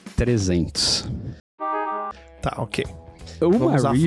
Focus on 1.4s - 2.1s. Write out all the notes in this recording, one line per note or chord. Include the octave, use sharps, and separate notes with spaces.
D#4 G4
G#4
G4
G#3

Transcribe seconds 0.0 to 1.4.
300.